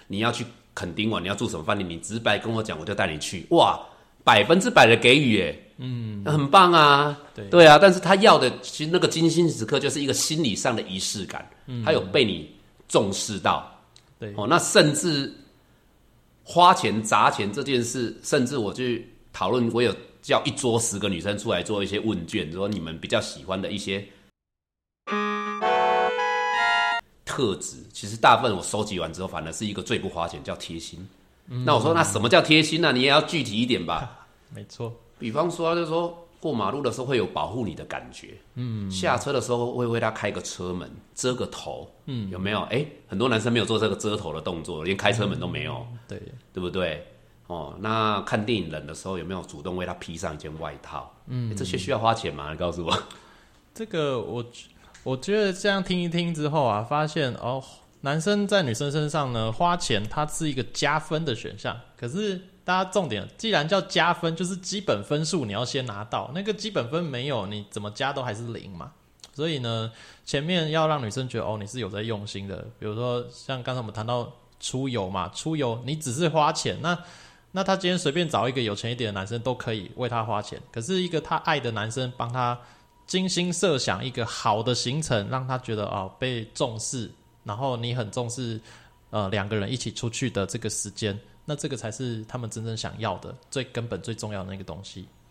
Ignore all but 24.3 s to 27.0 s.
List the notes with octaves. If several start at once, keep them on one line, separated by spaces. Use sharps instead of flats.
G#3 D6
F#3 A3 A4 B4
G#5 B5
F5 A#5